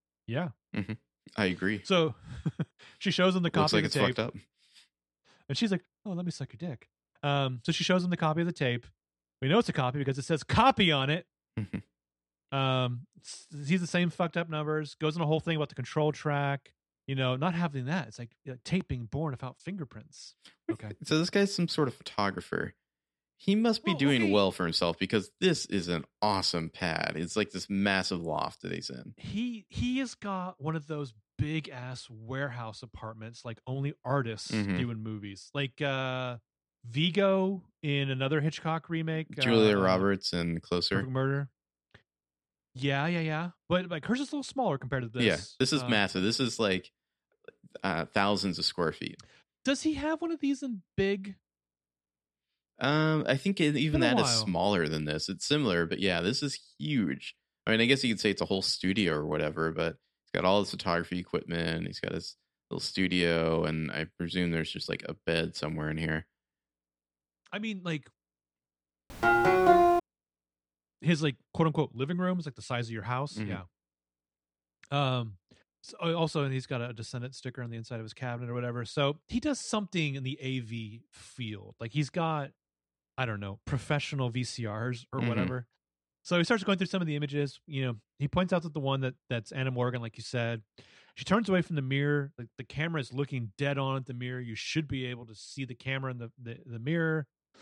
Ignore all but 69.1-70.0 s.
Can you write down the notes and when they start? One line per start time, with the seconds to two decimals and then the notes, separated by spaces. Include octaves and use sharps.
69.23 A#2
69.45 F#3
69.66 F4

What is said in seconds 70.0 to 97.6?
his like quote unquote living room is like the size of your house. Mhm. Yeah. Um. So also, and he's got a descendant sticker on the inside of his cabinet or whatever. So he does something in the AV field. Like he's got, I don't know, professional VCRs or Mhm. whatever. So he starts going through some of the images. You know, he points out that the one that that's Anna Morgan, like you said, she turns away from the mirror. Like the camera is looking dead on at the mirror. You should be able to see the camera in the, the, the mirror.